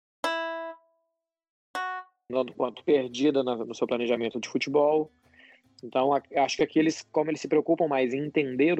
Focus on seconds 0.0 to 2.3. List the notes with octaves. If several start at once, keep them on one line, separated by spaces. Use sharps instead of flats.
E4
F#4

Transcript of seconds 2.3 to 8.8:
tanto quanto perdida no seu planejamento de futebol. Então, acho que aqui eles, como eles se preocupam mais em entender